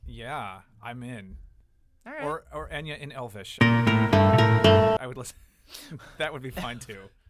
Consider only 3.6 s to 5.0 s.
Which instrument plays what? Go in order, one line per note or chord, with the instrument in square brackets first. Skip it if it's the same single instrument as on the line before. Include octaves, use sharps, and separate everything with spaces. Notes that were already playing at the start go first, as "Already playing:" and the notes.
[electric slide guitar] A#2 [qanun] A#4
[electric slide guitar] A2 [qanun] A#4
[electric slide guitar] G2 [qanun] A3
[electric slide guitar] A#2
[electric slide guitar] A2 [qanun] A#4
[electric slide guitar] G2 [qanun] A3